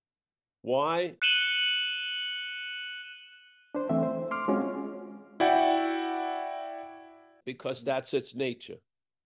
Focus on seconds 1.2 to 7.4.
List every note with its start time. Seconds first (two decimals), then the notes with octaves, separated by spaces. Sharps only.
1.22 F#6 C#7 D#7 E7 F#7 G7
3.75 D4 C5
3.89 E3 A3 C4 E5
4.03 C5
4.31 C6 D6 F6
4.48 G#3 C4 C#4 F4 F#4
5.40 E4 F#4 D5 F#5 G5